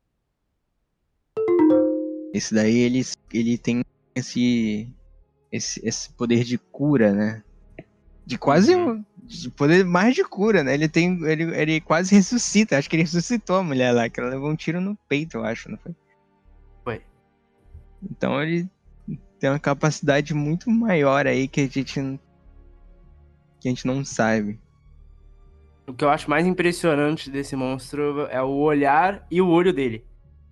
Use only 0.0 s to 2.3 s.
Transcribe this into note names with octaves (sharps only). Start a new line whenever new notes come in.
A4
F4
D#4
C5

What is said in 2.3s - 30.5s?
Esse daí ele, ele tem esse, esse, esse poder de cura, né? De quase uhum. de poder mais de cura, né? Ele tem. Ele, ele quase ressuscita. Acho que ele ressuscitou a mulher lá, que ela levou um tiro no peito, eu acho, não foi? Foi. Então ele tem uma capacidade muito maior aí que a gente. que a gente não sabe. O que eu acho mais impressionante desse monstro é o olhar e o olho dele.